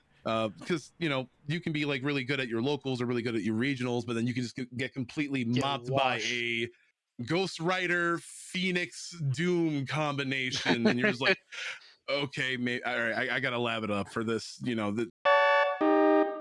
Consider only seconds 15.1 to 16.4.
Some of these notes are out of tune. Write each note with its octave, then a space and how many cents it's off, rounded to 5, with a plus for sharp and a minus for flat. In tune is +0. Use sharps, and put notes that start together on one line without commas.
C#5 +40 F#5 +0 A5 +0
D#4 +0 G4 +25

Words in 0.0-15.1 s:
uh because you know you can be like really good at your locals or really good at your regionals but then you can just get- completely Get mopped by a ghost rider phoenix doom combination and you're just like okay maybe all right I, I gotta lab it up for this you know th-